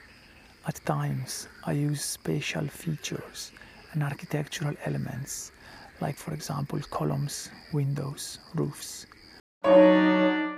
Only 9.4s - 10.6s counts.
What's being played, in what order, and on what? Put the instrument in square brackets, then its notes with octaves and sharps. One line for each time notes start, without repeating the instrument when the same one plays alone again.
[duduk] F#3 [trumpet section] D4 D5 [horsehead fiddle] D#4 [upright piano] C#5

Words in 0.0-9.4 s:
At times, I use spatial features and architectural elements, like, for example, columns, windows, roofs,